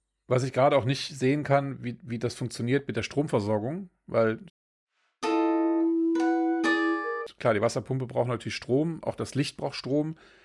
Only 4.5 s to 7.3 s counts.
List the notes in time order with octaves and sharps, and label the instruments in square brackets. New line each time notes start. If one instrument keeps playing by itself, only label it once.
[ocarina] E4 [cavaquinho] F4 A4 D#5
[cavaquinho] B4 F#5
G#4 D5 D#6
[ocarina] A#4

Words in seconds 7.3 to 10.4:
klar, die Wasserpumpe braucht natürlich Strom, auch das Licht braucht Strom.